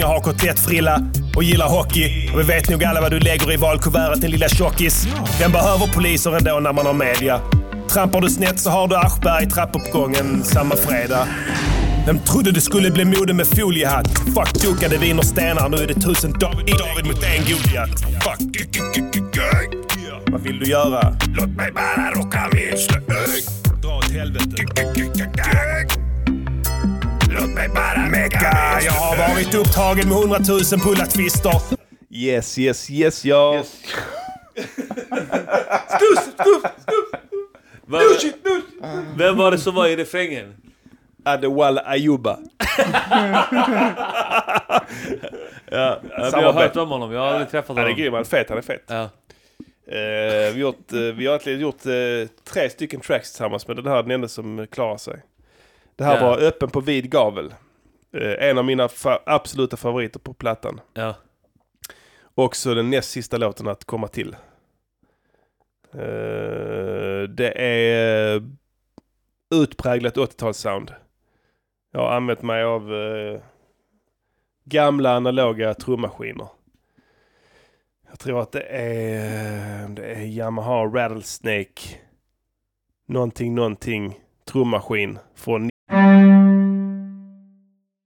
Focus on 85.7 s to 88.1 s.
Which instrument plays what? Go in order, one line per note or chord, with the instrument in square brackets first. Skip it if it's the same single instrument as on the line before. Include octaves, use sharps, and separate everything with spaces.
[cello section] G3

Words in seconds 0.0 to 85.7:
har kotlettfrilla och gillar hockey. Och vi vet nog alla vad du lägger i valkuvertet din lilla tjockis. Vem behöver poliser ändå när man har media? Trampar du snett så har du Aschberg i trappuppgången samma fredag. Vem trodde det skulle bli mode med foliehatt? Fuck dukade viner stenar, nu är det tusen David, David mot en Goliat. Fuck. Vad vill du göra? Låt mig bara rocka min slöj. Dra åt helvete. Låt mig bara mecka. Jag har varit upptagen med hundratusen pullatvister. Yes, yes, yes, ja. Va- Vem var det som var i refrängen? Adewale Ayuba. Ja, jag har hört om honom, jag har aldrig träffat Han är honom. grym, han är fet, han är fet. Ja. Eh, vi, har gjort, eh, vi har egentligen gjort eh, tre stycken tracks tillsammans med den här är den enda som klarar sig. Det här Ja. var Öppen på vid gavel. Eh, en av mina fa- absoluta favoriter på plattan. Ja. Också den näst sista låten att komma till. Eh, det är utpräglat 80-talssound. Jag har använt mig av eh, gamla analoga trummaskiner. Jag tror att det är, det är Yamaha Rattlesnake någonting, någonting trummaskin från